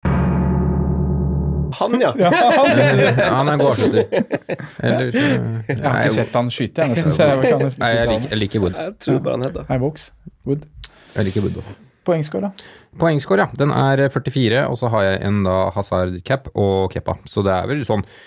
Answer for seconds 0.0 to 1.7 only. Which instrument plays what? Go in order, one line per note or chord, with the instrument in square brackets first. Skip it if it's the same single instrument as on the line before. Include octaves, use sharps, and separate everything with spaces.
[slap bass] D2 C#3 F3 F#3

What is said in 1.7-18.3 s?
Han, ja! Ja, han er en god avslutter. Eller så Jeg har ikke sett han skyte, jeg, nesten. Så jeg jeg liker, jeg liker Wood. Jeg tror bare han heter Hei, Vokes. Wood. Jeg liker Wood også. Poengscore, da? Poengscore, ja. Den er 44, og så har jeg en da Hazard cap og Keppa. Så det er vel sånn